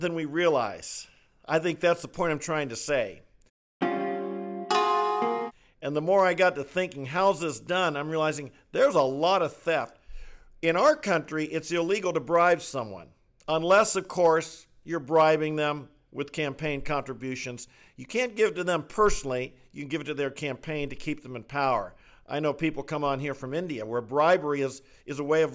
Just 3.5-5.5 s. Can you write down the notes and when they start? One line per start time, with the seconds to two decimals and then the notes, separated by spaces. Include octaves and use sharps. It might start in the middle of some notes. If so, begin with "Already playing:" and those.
3.82 G3 C#4 F4
4.71 F4 F#4 G#4
5.22 A#3